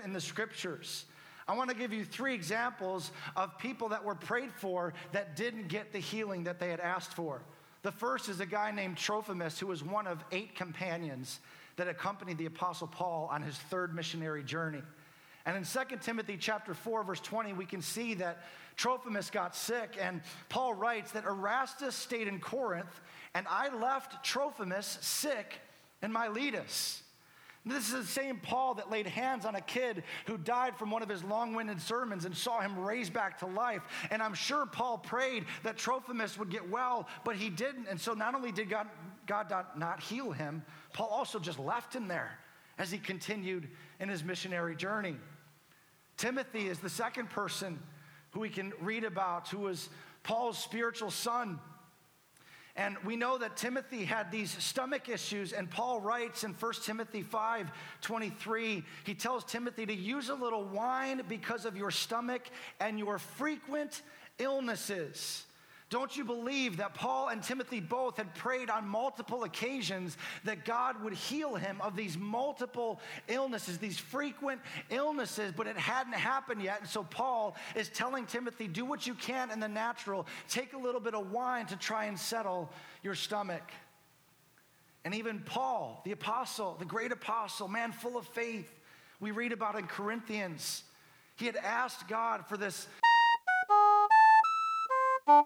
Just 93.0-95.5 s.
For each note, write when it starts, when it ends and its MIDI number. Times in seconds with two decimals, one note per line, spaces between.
93.04 93.34 82
93.48 93.62 78
93.69 94.05 68
94.11 94.40 81
94.44 94.85 88
94.90 95.16 72
95.28 95.40 62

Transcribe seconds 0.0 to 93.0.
in the scriptures. I want to give you three examples of people that were prayed for that didn't get the healing that they had asked for. The first is a guy named Trophimus, who was one of eight companions that accompanied the Apostle Paul on his third missionary journey. And in 2 Timothy chapter 4 verse 20 we can see that Trophimus got sick and Paul writes that Erastus stayed in Corinth and I left Trophimus sick in Miletus. This is the same Paul that laid hands on a kid who died from one of his long winded sermons and saw him raised back to life. And I'm sure Paul prayed that Trophimus would get well, but he didn't. And so not only did God, God not heal him, Paul also just left him there as he continued in his missionary journey. Timothy is the second person who we can read about, who was Paul's spiritual son. And we know that Timothy had these stomach issues, and Paul writes in 1 Timothy 5 23, he tells Timothy to use a little wine because of your stomach and your frequent illnesses. Don't you believe that Paul and Timothy both had prayed on multiple occasions that God would heal him of these multiple illnesses, these frequent illnesses, but it hadn't happened yet. And so Paul is telling Timothy, do what you can in the natural, take a little bit of wine to try and settle your stomach. And even Paul, the apostle, the great apostle, man full of faith, we read about in Corinthians he had asked God for this,